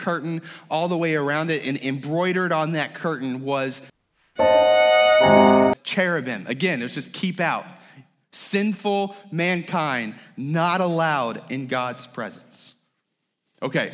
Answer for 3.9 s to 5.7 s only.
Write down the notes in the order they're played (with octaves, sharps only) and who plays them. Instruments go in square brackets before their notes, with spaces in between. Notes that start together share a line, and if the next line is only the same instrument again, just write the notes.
[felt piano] C5 A5 [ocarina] D#5 [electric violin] F#5
[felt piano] G#1 G#5 A#5 [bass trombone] C3